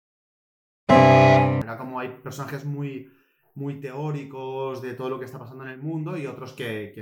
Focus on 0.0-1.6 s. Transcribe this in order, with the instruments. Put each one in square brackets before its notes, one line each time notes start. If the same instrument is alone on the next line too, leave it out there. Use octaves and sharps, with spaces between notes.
[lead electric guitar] B1 E5 [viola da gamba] G2 C3 [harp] C4 [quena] G#5